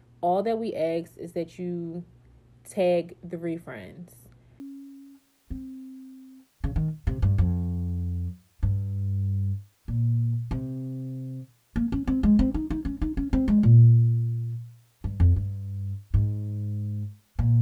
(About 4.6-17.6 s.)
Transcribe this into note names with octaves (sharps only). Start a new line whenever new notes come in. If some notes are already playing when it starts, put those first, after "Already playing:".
Already playing: C#4
C4
C#3
D#3
C3
G2
F2
G2
A#2
C3
A#3
C#4
C4
G#3
C4
D#4
D#4
C#4
D#4
C#4
C4
G#3
A#2
G2
F2
G2
G#2
A#2